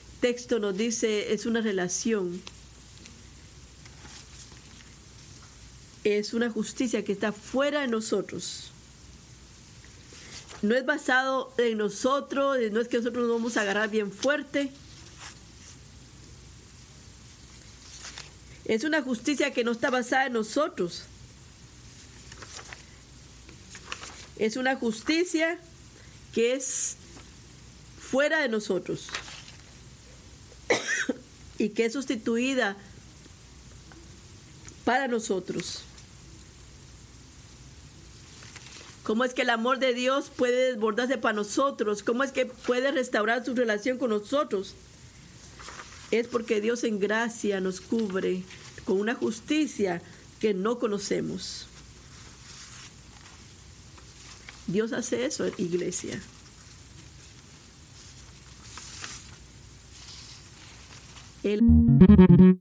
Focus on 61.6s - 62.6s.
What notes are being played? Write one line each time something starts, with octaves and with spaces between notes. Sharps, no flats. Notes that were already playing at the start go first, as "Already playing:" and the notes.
Already playing: A#3
D#2
C#3
F#3
D#2 G#3
F#3
C#3 F3
F#3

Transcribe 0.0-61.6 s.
texto nos dice es una relación. Es una justicia que está fuera de nosotros. No es basado en nosotros, no es que nosotros nos vamos a agarrar bien fuerte. Es una justicia que no está basada en nosotros Es una justicia que es fuera de nosotros y que es sustituida para nosotros. ¿Cómo es que el amor de Dios puede desbordarse para nosotros? ¿Cómo es que puede restaurar su relación con nosotros? Es porque Dios en gracia nos cubre con una justicia que no conocemos. Dios hace eso, iglesia. Él